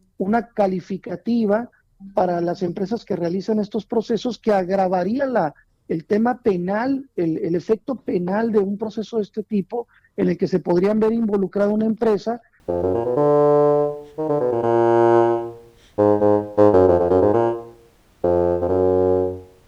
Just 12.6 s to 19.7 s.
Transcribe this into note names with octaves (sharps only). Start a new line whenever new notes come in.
F2
F#2
A#2
B2
D3
D#3
D3
B2
A#2
A#2
G#2
G#2
G#2
F#2
F2
F2
F#2
G#2
A#2
F2
F2
F#2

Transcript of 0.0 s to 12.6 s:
una calificativa para las empresas que realizan estos procesos que agravaría la, el tema penal, el, efecto penal de un proceso de este tipo en el que se podrían ver involucrada una empresa